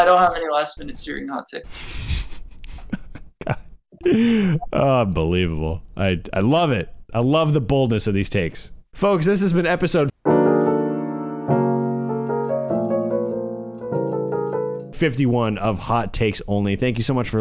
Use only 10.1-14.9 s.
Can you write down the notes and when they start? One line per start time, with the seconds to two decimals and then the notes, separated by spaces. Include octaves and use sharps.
10.25 D#3 F#3 A#3 D4 A4 B4
10.46 G#4 A#4
10.67 A4
11.48 C#3 F#3 A#3
12.09 A4
12.29 G#4 A#4
12.49 C#5 D#5
12.70 A#2 F3 A3 D5 E5
12.90 C#5 D#5
13.11 B4 C#5
13.31 A#4 C5
13.81 B4
13.91 C#3 E3 G3 A#4 C5
14.12 A4 B4
14.32 G#4 A#4
14.53 A4 B4